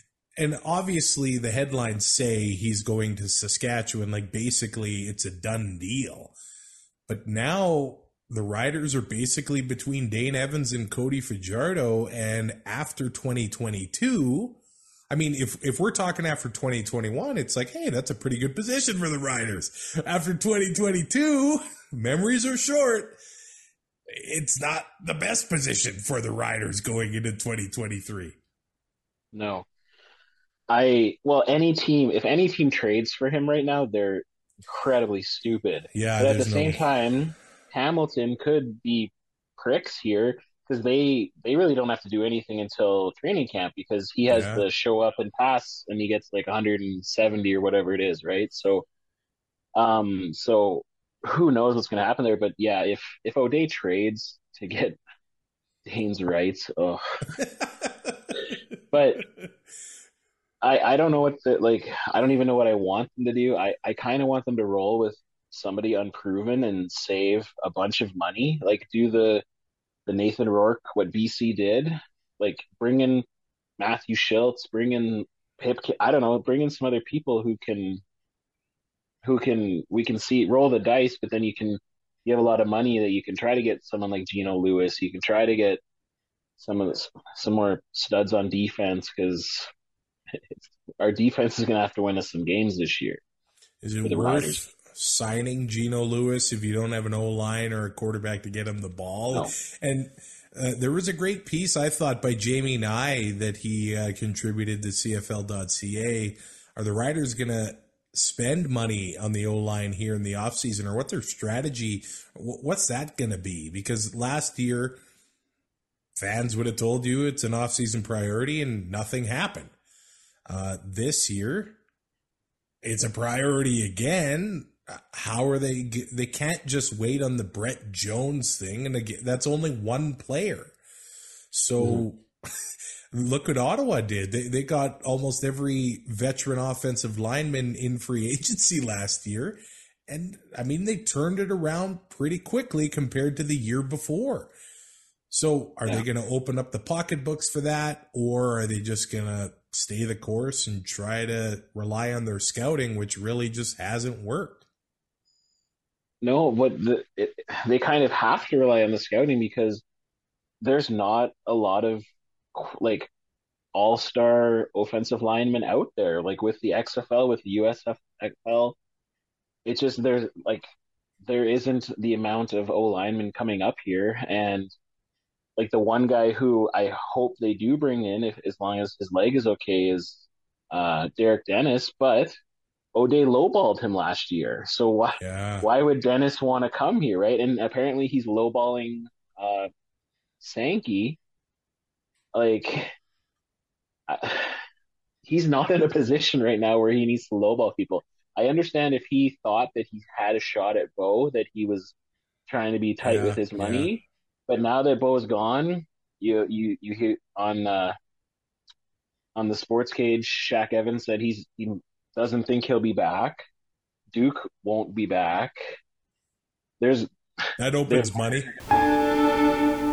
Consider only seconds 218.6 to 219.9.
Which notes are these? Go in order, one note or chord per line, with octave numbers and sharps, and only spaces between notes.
D4 A4 G#5